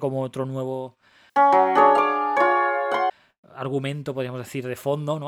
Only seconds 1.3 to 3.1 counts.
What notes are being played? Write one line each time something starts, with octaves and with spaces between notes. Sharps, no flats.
C#4
F#3
D4 G#4 C#5
F5 D6
F4 C#5
F#5 C6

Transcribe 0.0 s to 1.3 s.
como otro nuevo